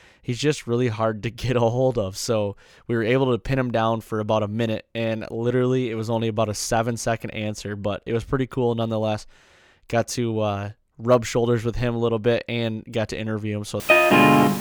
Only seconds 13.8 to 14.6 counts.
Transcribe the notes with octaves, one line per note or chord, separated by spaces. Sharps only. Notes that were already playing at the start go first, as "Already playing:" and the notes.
F4 D#5
G2 B2 D3 G#3 F4